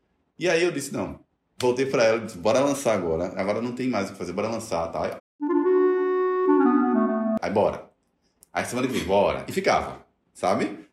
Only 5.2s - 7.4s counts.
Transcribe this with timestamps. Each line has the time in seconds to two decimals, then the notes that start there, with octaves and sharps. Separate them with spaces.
5.42 D4
5.49 F4
5.54 D4
5.64 F#4
6.48 D4
6.59 C#4
6.65 B3
6.83 B3
6.94 A3
7.07 A3